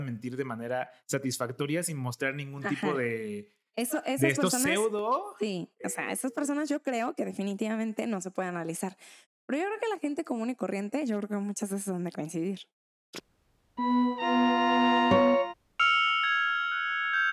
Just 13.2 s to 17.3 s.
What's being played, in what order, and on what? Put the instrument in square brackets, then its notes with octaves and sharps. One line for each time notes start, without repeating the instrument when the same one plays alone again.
[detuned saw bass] B3 [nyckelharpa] B5
[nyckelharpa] F4 A#5
[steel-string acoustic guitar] C#5
[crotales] E6 F6 C#7 F7
G#6
F#6
G6